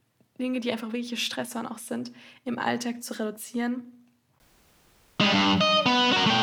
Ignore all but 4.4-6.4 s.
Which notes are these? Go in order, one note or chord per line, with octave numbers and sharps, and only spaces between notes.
G3 G#3
G2
D#5
B3
F#4 A#4
A3 G5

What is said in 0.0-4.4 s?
Dinge, die einfach wirklich Stressoren auch sind, im Alltag zu reduzieren